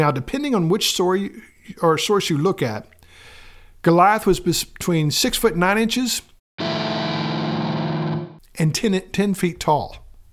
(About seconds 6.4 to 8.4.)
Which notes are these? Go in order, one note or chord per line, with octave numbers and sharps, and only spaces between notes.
D#3 F3 A3 E4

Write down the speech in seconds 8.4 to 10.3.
and 10, 10 feet tall.